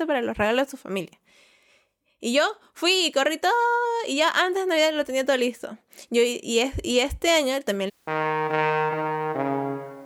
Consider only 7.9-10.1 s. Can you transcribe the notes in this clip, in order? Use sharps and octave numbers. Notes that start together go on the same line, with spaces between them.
D#3
D#3
D#3
C#3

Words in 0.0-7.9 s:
para los regalos de su familia. Y yo fui y corrí todo y ya antes de Navidad lo tenía todo listo. Yo, y, es- y este año también